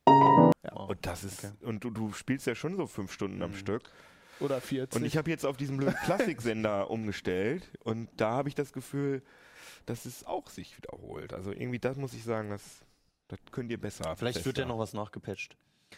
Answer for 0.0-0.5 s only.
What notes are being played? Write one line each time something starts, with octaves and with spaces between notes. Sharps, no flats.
C#3 A#5
B5
A#5
E3 B3 D4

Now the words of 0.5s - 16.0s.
Ja. Und das ist, und du, du spielst ja schon so fünf Stunden Mhm. am Stück. Oder 40. Und ich habe jetzt auf diesen blöden Klassiksender umgestellt und da habe ich das Gefühl, dass es auch sich wiederholt. Also irgendwie, das muss ich sagen, das, das könnt ihr besser. Vielleicht wird Bethesda. ja noch was nachgepatcht.